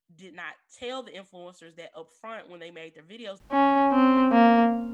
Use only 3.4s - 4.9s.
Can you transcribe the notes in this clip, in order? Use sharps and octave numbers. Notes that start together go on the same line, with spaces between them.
C#4
C4
A#3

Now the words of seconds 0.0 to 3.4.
did not tell the influencers that up front when they made their videos.